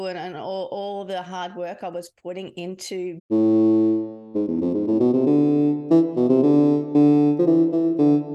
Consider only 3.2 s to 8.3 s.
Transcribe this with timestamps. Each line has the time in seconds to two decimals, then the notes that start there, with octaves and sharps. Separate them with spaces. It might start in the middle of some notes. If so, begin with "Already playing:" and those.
3.31 A2
4.35 G#2
4.48 E2
4.61 F2
4.74 G#2
4.88 A2
5.00 B2
5.13 C3
5.27 D3
5.91 E3
6.17 B2
6.29 C3
6.43 D3
6.95 D3
7.39 F3
7.47 E3
7.72 E3
7.99 D3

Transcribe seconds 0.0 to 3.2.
and, and all, all the hard work I was putting into